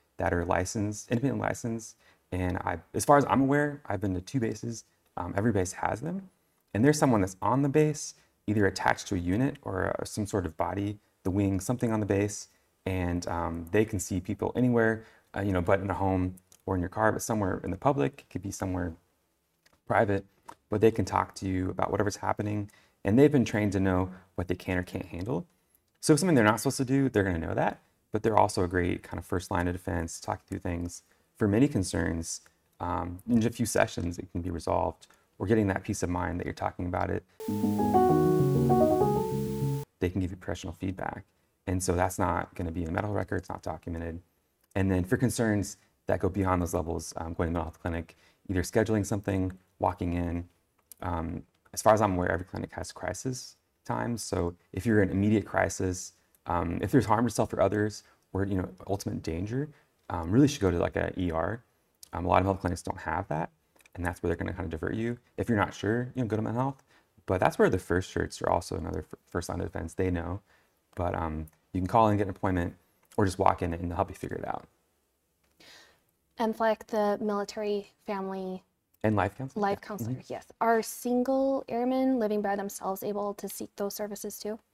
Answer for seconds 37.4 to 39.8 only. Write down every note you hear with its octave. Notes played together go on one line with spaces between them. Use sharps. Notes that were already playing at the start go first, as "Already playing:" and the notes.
Already playing: A4 A5
G#2
G#2
E2 G#4 G#5
E2 F#4 F#5
D#3 F#4 F#5
F#3
C#3
D#2
D#2 F#4 F#5
D#4 D#5
D#2 F#4 F#5
C#2 G#4 G#5
F#3 A4 A5
C#2
C#2
C#3